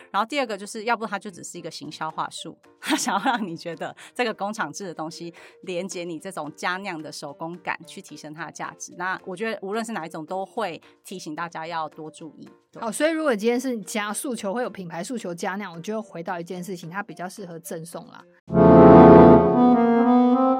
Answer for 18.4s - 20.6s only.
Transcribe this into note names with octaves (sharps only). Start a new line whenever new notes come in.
E2 C#3 F3 A3
C4
B3
B3
B3
A#3
C4
B3
C4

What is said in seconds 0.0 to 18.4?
然后第二个就是要不它就只是一个行销话术，它 想要让你觉得这个工厂制的东西连接你这种加酿的手工感，去提升它的价值。那我觉得无论是哪一种，都会提醒大家要。要多注意。好，所以如果今天是加诉求，会有品牌诉求加酿，我就回到一件事情，它比较适合赠送啦。